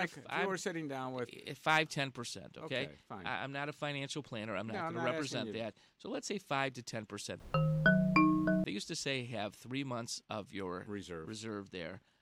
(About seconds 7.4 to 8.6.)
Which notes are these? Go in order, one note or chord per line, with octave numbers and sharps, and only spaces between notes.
D#3
F#3
D#4
F#3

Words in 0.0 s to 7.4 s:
Like, a, if you I'm- were sitting down with- eh, five, ten percent. Okay, Okay, fine. I, am not a financial planner. I'm not I'm going to represent that. So let's say five to ten percent.